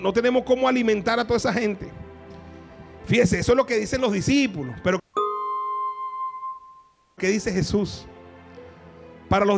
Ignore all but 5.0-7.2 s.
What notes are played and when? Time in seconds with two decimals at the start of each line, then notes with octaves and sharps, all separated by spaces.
5.17 G#4 A#4 C6 D#6